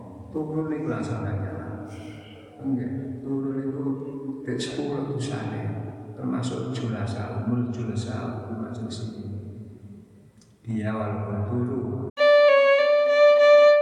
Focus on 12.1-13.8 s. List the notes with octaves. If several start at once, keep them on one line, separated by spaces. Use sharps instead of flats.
D5
C#5
D5
D5
D5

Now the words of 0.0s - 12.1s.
turu niku laksanakan enggak turu niku dek sepuluh dosane termasuk julasa umul julasa termasuk sini iya walaupun turu